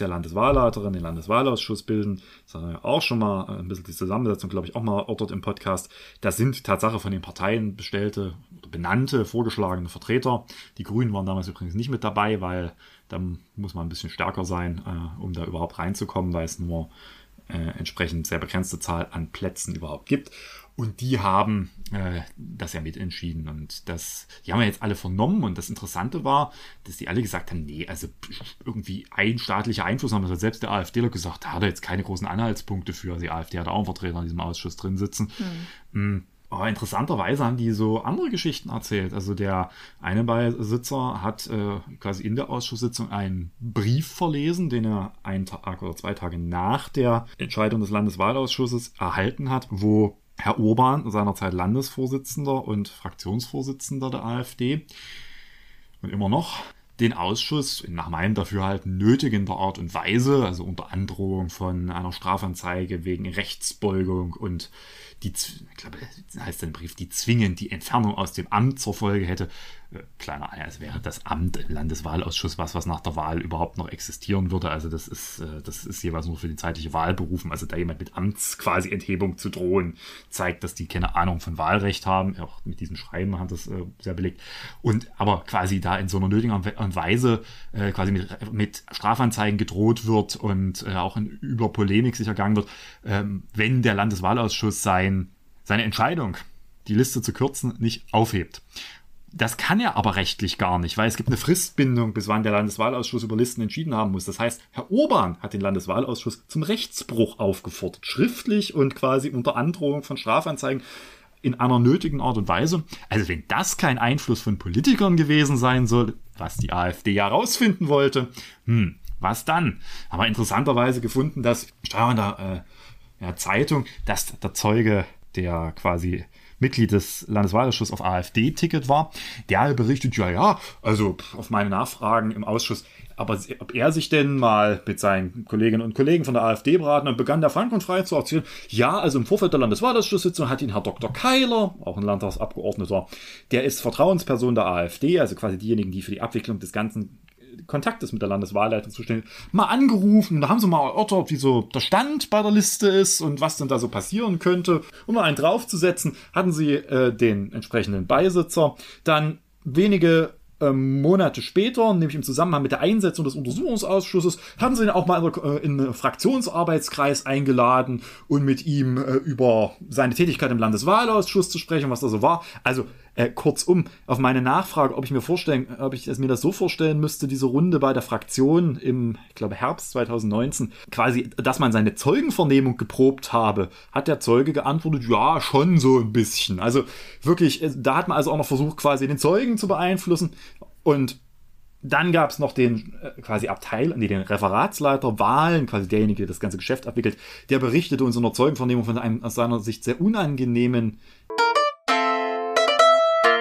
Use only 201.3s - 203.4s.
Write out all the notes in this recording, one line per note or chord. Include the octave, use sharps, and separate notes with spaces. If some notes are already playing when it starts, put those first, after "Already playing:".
Already playing: A3 E4
A#4
D5
C4 F4 A4 E5
E5
D5
E5
A#3 F4